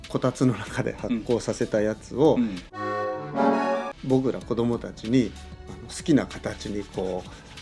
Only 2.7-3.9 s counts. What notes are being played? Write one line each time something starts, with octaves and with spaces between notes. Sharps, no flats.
G#2 F#4
D3
C#3 F#3 G3 A3 A#3 C#4
F#4 C#5 G#5
D6